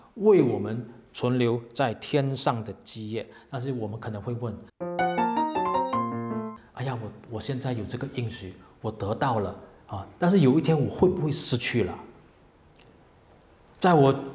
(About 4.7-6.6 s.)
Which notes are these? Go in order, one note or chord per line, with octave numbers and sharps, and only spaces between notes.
F3
F3 F#5
A#3 A5
D#4 A#5
F#3 A5
C6
C4 A#5
A#2 C6
A#2
A3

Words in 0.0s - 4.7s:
为我们存留在天上的基业，但是我们可能会问：